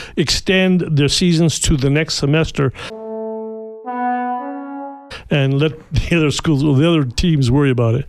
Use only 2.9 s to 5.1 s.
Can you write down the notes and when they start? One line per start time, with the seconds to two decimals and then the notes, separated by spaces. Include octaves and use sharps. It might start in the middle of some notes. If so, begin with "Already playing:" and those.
Already playing: A3
3.86 B3
4.40 C#4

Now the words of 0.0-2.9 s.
extend their seasons to the next semester,